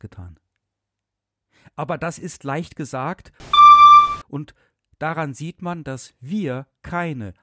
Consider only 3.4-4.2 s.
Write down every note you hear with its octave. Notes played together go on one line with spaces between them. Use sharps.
D6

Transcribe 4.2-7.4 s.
und daran sieht man, dass wir keine